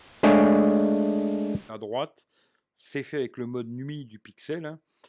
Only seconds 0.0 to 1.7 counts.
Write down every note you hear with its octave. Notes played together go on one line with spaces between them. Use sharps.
G#3 A3 D4 G#4 C#5 F5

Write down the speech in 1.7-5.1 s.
à droite, c'est fait avec le mode nuit du pixel.